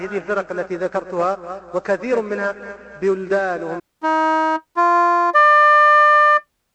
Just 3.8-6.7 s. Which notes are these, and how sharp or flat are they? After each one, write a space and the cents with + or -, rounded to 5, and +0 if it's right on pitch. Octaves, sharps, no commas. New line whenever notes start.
D#4 +30
F4 -10
D5 +30